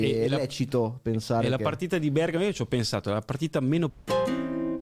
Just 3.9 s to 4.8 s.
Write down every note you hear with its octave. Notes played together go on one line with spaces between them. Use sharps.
A#2 F3 G3 C5 C#5 G#5
E3 C4 C#4 D#4